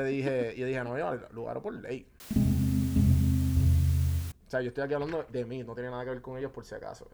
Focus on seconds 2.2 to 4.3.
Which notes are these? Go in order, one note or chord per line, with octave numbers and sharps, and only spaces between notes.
A3
E2 C3 G#3 C4
E2 C3 G#3 C4
E2 C3